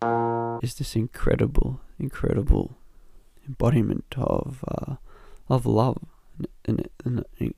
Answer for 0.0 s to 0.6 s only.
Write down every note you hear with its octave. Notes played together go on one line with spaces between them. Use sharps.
A#2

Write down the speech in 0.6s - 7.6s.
is this incredible, incredible embodiment of uh, of love, an, an, an